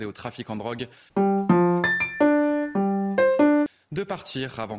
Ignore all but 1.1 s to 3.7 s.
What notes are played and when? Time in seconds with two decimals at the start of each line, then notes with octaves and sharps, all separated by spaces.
1.16 G3
1.49 F3
1.84 A6
2.00 D7
2.20 D4
2.75 G3
3.18 C5
3.39 D4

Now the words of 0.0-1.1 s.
au trafic en drogue